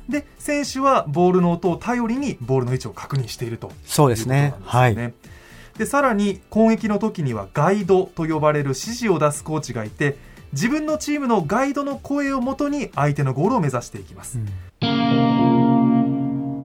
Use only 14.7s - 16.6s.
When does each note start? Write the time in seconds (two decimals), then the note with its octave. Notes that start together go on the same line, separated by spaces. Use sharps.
14.83 C#3 A#3
15.11 C3 D#3
15.39 C#3 F3